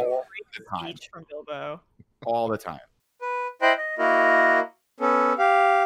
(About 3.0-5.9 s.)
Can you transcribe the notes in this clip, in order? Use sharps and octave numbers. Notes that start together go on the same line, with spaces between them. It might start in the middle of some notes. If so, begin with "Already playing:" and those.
B4
E4 C5 D#5 G5 B5 F#6
D#5
A#3 E4 F#4 A#4 D#5
B3 C#4 A4
G4 F5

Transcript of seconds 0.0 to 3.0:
all the time, Speech from Bilbo. all the time.